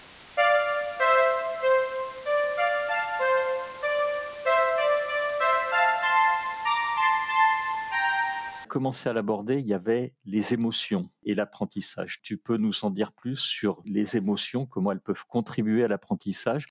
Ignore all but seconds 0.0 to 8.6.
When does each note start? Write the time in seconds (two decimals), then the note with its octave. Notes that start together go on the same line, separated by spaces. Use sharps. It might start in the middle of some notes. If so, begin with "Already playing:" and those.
0.37 D5 F5
0.99 C5 E5
1.62 C5
2.25 D5
2.57 D5 F5
2.88 F5 A5
3.19 C5
3.82 D5
4.45 C5 E5
4.77 D5
5.08 D5
5.40 C5 E5
5.71 F5 A5
6.02 A5 C6
6.65 A#5 D6
6.97 A5 C6
7.28 A5 C6
7.91 G5 A#5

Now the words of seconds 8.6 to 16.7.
commencé à l'aborder, il y avait les émotions et l'apprentissage. Tu peux nous en dire plus sur les émotions, comment elles peuvent contribuer à l'apprentissage,